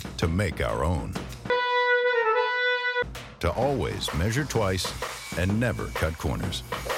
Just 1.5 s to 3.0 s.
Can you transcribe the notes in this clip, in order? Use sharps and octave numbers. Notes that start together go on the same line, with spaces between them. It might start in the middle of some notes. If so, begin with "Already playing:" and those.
Already playing: B4
B4
A#4
A4
B4